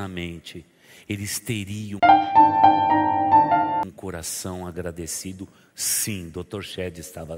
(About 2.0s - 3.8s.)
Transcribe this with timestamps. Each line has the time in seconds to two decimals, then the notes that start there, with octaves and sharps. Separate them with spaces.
2.03 F5
2.09 G5
2.36 A5
2.64 G5
2.90 A#5
3.32 A5
3.51 F5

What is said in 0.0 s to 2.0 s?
na mente, eles teriam